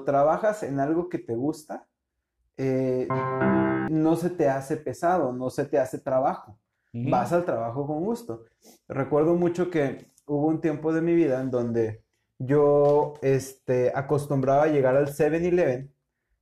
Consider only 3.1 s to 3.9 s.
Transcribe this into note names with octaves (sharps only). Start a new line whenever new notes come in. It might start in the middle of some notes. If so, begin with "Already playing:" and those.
Already playing: C3 C6
C2